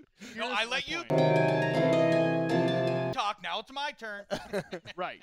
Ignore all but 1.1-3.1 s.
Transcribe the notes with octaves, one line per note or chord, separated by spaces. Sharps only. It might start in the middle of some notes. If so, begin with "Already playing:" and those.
Already playing: C3 D#3 F#3
G5
G#5
A5
A#5
E3 A3 C4 F5
D#5
G#5
C3 F3 A#3 A5
A5
G#5